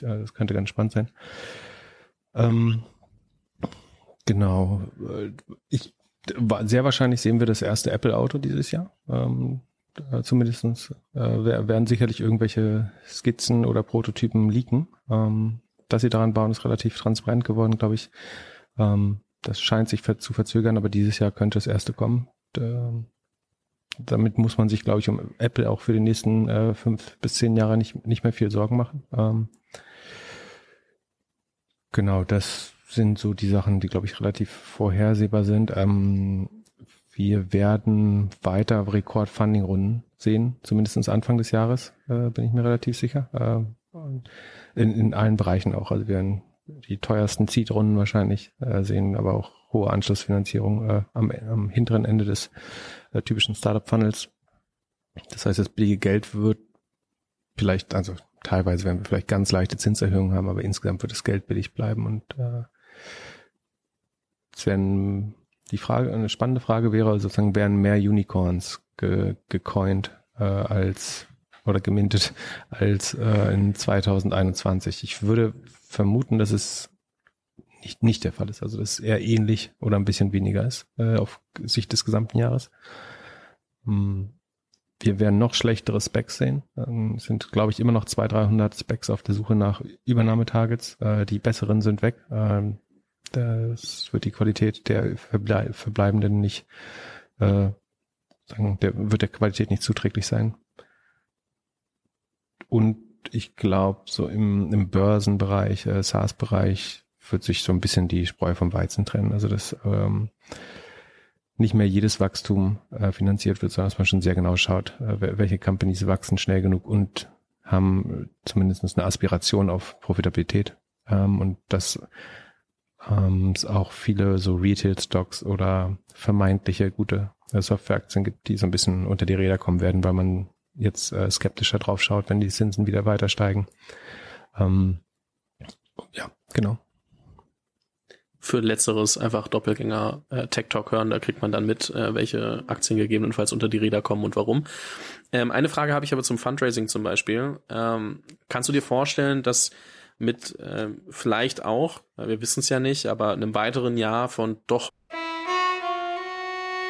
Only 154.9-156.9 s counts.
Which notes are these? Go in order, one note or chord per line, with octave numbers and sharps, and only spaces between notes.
E4
F#4
F4
F#4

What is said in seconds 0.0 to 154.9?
Äh, das könnte ganz spannend sein. Ähm, genau. Äh, ich sehr wahrscheinlich sehen wir das erste Apple-Auto dieses Jahr. Ähm, äh, zumindestens äh, werden sicherlich irgendwelche Skizzen oder Prototypen leaken. Ähm, dass sie daran bauen, ist relativ transparent geworden, glaube ich. Ähm, das scheint sich zu verzögern, aber dieses Jahr könnte das erste kommen. Ähm, damit muss man sich, glaube ich, um Apple auch für die nächsten äh, fünf bis zehn Jahre nicht, nicht mehr viel Sorgen machen. Ähm, genau, das sind so die Sachen, die, glaube ich, relativ vorhersehbar sind. Ähm, wir werden weiter Rekord-Funding-Runden sehen, zumindest Anfang des Jahres, äh, bin ich mir relativ sicher. Äh, in, in allen Bereichen auch. Also wir werden die teuersten Seed-Runden wahrscheinlich äh, sehen, aber auch hohe Anschlussfinanzierung äh, am, am hinteren Ende des äh, typischen Startup-Funnels. Das heißt, das billige Geld wird vielleicht, also teilweise werden wir vielleicht ganz leichte Zinserhöhungen haben, aber insgesamt wird das Geld billig bleiben und äh, werden die Frage, eine spannende Frage wäre sozusagen, werden mehr Unicorns ge, gecoint äh, als oder gemintet als äh, in 2021. Ich würde vermuten, dass es nicht, nicht der Fall ist. Also dass es eher ähnlich oder ein bisschen weniger ist äh, auf Sicht des gesamten Jahres. Hm. Wir werden noch schlechtere Specs sehen. Ähm, es sind, glaube ich, immer noch 200, 300 Specs auf der Suche nach Übernahmetargets. Äh, die besseren sind weg. Ähm, das wird die Qualität der Verblei Verbleibenden nicht, äh, sagen, der wird der Qualität nicht zuträglich sein. Und ich glaube, so im, im Börsenbereich, äh, SaaS-Bereich wird sich so ein bisschen die Spreu vom Weizen trennen. Also dass ähm, nicht mehr jedes Wachstum äh, finanziert wird, sondern dass man schon sehr genau schaut, äh, welche Companies wachsen schnell genug und haben zumindest eine Aspiration auf Profitabilität. Ähm, und dass ähm, es auch viele so Retail-Stocks oder vermeintliche gute äh, Softwareaktien gibt, die so ein bisschen unter die Räder kommen werden, weil man jetzt äh, skeptischer drauf schaut, wenn die Zinsen wieder weiter steigen. Ähm, ja, genau. für letzteres einfach Doppelgänger äh, Tech Talk hören. Da kriegt man dann mit, äh, welche Aktien gegebenenfalls unter die Räder kommen und warum. Ähm, eine Frage habe ich aber zum Fundraising zum Beispiel. Ähm, kannst du dir vorstellen, dass mit äh, vielleicht auch, wir wissen es ja nicht, aber einem weiteren Jahr von doch